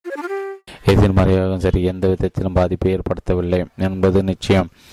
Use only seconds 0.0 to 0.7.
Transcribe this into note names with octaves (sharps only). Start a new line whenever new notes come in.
F4
C#5
D4
F4
G4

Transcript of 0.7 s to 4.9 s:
எதிர்மறையாகவும் சரி எந்த விதத்திலும் பாதிப்பை ஏற்படுத்தவில்லை என்பது நிச்சயம்.